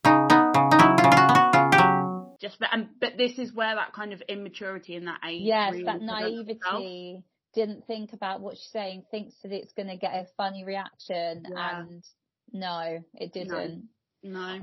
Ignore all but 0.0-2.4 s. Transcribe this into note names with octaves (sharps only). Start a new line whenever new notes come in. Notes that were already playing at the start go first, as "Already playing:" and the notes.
C#3 D#4
B3 D#4
C#3
D#4
F#3 E4
F4
C#3
F4
F#4
B3
F#4
C#3 F4
G4
F#3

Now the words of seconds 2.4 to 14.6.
Just, but, and, but this is where that kind of immaturity in that age. Yes, really that naivety. Didn't think about what she's saying, thinks that it's going to get a funny reaction. Yeah. And no, it didn't. No.